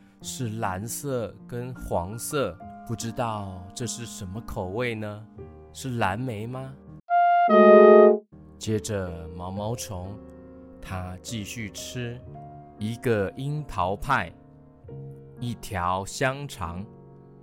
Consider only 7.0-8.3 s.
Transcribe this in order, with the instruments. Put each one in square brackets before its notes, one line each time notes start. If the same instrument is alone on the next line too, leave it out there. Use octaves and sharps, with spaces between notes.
[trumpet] F5
[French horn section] G#3 A3 F#4 [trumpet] D#5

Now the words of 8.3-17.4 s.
接着毛毛虫，它继续吃一个樱桃派，一条香肠，